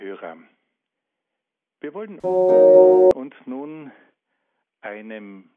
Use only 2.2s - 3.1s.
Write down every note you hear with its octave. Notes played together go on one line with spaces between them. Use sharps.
F#3
A#3 D#4 A#4
F#3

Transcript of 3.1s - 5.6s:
uns nun einem